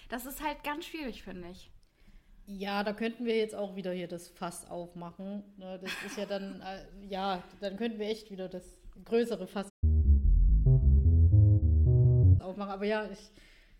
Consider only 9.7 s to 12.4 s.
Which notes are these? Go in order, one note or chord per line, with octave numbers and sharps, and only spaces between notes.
D#2
C#2
F1
G#1
C3
C#2
E2
G#2
D#2
B2
B2
F#2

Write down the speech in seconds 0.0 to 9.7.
Das ist halt ganz schwierig, finde ich. Ja, da könnten wir jetzt auch wieder hier das Fass aufmachen. Ne, das ist ja dann, äh, ja, dann könnten wir echt wieder das größere Fass